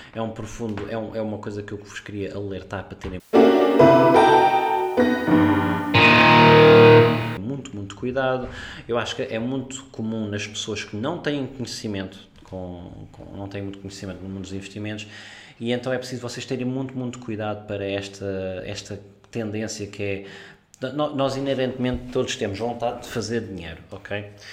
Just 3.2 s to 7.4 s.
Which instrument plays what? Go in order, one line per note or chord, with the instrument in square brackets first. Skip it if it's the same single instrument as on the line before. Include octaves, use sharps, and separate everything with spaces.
[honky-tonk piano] A3 A#3 C#4 D4 F#4 G4
C3 E4 B4
F#4 A4 D#5 G5 A5 A#5
B3 A#6
A#1 G2
[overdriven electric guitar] A#2 D#3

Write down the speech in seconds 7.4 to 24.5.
muito, muito cuidado. Eu acho que é muito comum nas pessoas que não têm conhecimento com, com, não têm muito conhecimento no mundo dos investimentos e então é preciso vocês terem muito, muito cuidado para esta, esta tendência que é nós inerentemente todos temos vontade de fazer dinheiro, ok?